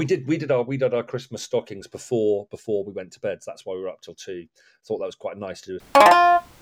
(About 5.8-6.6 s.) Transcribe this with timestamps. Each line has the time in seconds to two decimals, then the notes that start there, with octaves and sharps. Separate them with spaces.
5.95 C#4
6.00 G#3
6.06 F3
6.11 F4